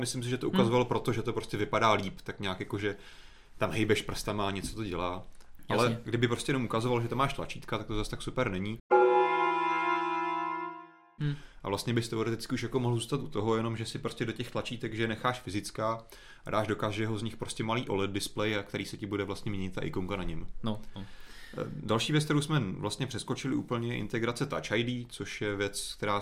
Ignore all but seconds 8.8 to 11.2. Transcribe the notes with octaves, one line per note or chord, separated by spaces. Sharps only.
E3 F4 F#4 B4 G#5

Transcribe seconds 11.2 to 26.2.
Hmm. A vlastně bys teoreticky už jako mohl zůstat u toho, jenom že si prostě do těch tlačítek, že necháš fyzická a dáš dokaz, že ho z nich prostě malý OLED display, který se ti bude vlastně měnit ta ikonka na něm. No, no. Další věc, kterou jsme vlastně přeskočili úplně, je integrace Touch ID, což je věc, která